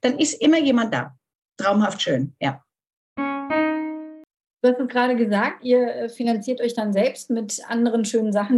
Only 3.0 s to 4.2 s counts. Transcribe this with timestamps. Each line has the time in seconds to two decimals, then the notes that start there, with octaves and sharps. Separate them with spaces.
3.18 C#4
3.50 D#4